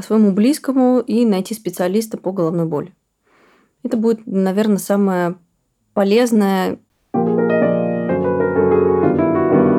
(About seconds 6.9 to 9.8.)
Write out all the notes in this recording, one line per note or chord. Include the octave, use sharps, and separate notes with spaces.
A#2 F3 A#3 G4
G#4
A#4
D#5
A#2 F3 A#3 D5
F#2 D3 F#3 C5
B4
A#4
F#2 D3 F#3 A4
G#4
F#4
G2 D#3 G3 B3 F4
E4
F#4
G2 D#3 G3 B3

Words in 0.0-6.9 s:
своему близкому и найти специалиста по головной боли. Это будет, наверное, самое полезная